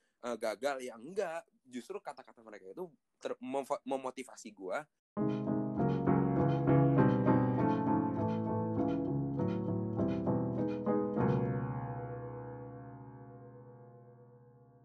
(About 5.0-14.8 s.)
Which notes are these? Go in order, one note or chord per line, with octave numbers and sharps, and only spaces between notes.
C3 D#3 G#3
C3 D#3 G#3
C#2 C#3 F#3 A#3
C#2 C#3 F#3 A#3
C#2 C#3 E3
C#2 C#3 E3
B2 G3 C4 D#4
B2 G3 C4 D#4
G#2 F3 A3 C#4
G#2 F3 A3 C#4
A2 E3 A3
A2 E3 A3
C#2 C#3 E3
C#2 C#3 E3
A2 F#3 B3
A2 F#3 B3
E2 B2 G3 C4 E4
E2 B2 G3 C4 E4
G#3 B3 D#4 G#4
G#3 B3 D#4 G#4
C#2 B2 F#3 A#3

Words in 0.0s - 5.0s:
eh, gagal ya enggak. Justru kata-kata mereka itu ter- mem- memotivasi gue